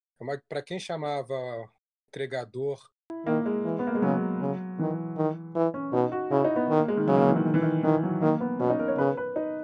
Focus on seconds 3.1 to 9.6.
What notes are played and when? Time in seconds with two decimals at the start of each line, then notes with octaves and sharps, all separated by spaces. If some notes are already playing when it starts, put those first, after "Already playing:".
Already playing: E4
3.26 D#3 A#3
3.46 G#3
3.64 E3
3.79 B3
3.87 A#3
3.95 G#3
4.02 C#3 F#3
4.40 C#3
4.79 D#3 E3
5.17 D#3
5.55 E3
5.74 C#4
5.93 B2 D#4
6.12 F#4
6.31 C#3 E4
6.44 D#4
6.56 B3
6.70 D#3
6.79 A#3
6.88 G#3
6.97 D#3
7.07 C#3 F#3
7.17 A#3
7.27 E3
7.36 D#3
7.46 D#3
7.54 E3
7.62 D#3
7.83 D#3 E3
8.03 F#3
8.21 D#3 A#3
8.40 B3
8.59 B2 C#4
8.70 D#4
8.79 A#4
8.88 C#5
8.98 C#3 B4
9.17 B4
9.36 D#4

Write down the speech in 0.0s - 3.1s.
É Para quem chamava entregador